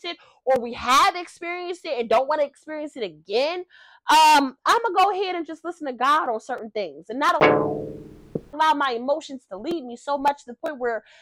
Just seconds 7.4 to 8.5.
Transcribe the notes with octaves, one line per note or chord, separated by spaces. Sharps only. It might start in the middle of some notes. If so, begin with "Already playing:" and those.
A1 D2 G#2 D3 C#5